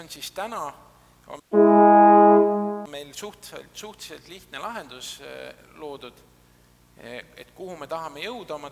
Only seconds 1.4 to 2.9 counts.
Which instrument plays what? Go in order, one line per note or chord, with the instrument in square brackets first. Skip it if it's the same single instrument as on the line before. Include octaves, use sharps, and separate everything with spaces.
[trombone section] G#3 E4